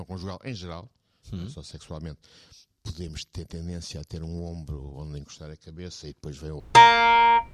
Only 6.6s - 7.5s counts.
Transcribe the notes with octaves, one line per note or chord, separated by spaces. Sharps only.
A#3